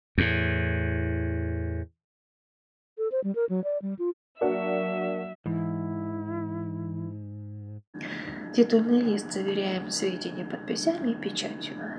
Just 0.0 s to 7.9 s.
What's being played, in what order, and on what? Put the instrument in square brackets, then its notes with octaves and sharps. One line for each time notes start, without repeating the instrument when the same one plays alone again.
[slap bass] E2 A2
[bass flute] A4
C5
G3
A#4
F#3
D5
G3
F4
[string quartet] F#3 E5 [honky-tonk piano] A#3 D4 F#4
[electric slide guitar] G#2 [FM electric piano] E3 [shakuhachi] E4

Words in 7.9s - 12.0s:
Титульный лист заверяем сведения подписями и печатью.